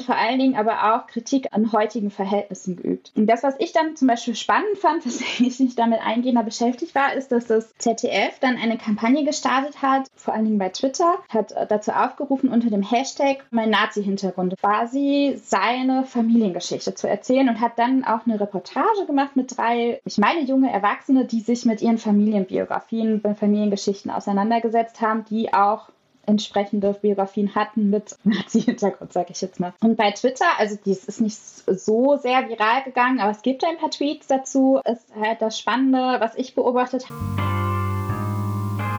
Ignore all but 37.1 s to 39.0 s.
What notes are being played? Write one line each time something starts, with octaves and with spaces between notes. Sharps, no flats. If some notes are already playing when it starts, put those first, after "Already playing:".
Already playing: D3 A#3
G2
G3 D4 F4 C5
G#2
A#3 D4 G#4 C5